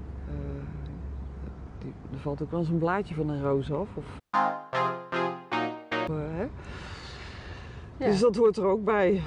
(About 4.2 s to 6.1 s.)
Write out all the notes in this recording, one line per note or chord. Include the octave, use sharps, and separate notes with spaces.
D#3 G#3 C4 F4
C3 F3 C4 F4 G#4
C3 F3 C4 F4 G#4
A#2 F#3 A#3 D#4
A#2 F#3 A#3 D#4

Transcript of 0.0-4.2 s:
eh, die, er valt ook wel eens een blaadje van een roos af. Of,